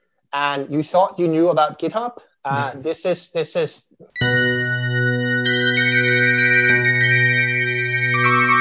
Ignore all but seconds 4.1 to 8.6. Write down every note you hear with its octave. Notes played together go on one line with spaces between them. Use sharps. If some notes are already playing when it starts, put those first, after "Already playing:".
B6
B2 F#6 A#6
G6 B6
G6 B6
A#6 C#7
B6 D7
A#6 C#7
B6 D7
B2 A#6 C#7
A#6 C#7
G6 B6
D7
A#6 C#7
A#6 C#7
D6
C#6 E6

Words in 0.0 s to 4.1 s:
and you thought you knew about GitHub, uh, this is this is